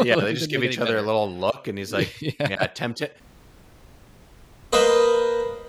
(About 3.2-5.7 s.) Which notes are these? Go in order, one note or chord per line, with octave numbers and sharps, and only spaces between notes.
A#3 B4 C5 D#5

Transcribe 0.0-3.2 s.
Yeah, they just give each other a little look, and he's like, yeah. yeah, tempt